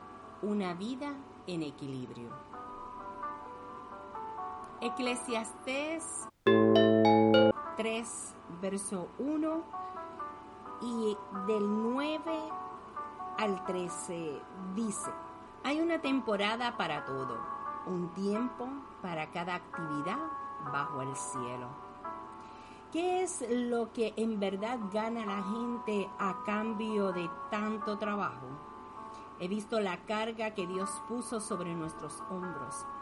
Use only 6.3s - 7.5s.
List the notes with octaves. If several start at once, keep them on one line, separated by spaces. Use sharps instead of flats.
A2 G4
E5
G#5
C5